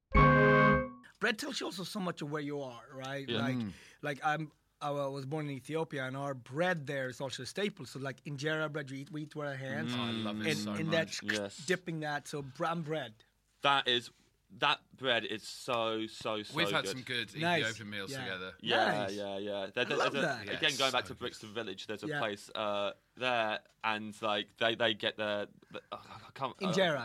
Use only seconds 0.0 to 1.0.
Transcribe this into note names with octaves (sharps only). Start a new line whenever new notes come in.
C#2 D3 G#3 B3 C5 C#6 C#7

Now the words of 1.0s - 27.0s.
bread tells you also so much of where you are, right? Yeah. Like, like I'm. I was born in Ethiopia, and our bread there is also a staple. So, like injera bread, you eat, we eat with our hands. Oh, I love it and, so and much. that Yes. dipping that. So brown bread. That is that bread is so so so. We've had good. some good Nice. Ethiopian meals Yeah. together. Yeah, Nice. yeah, yeah. There- there- love a- that. Yeah, Again, going back so to Brixton Village, there's a Yeah. place uh, there, and like they, they get the, the oh, I can't, uh, yeah,